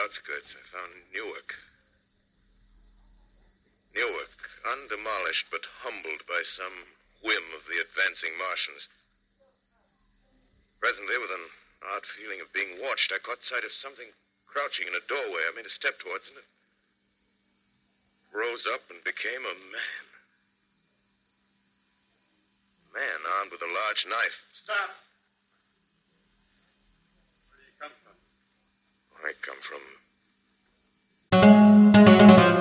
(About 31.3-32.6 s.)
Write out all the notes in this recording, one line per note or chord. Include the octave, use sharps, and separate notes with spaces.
F#3
G#3
G#3
F#3
G#3
F#3
F3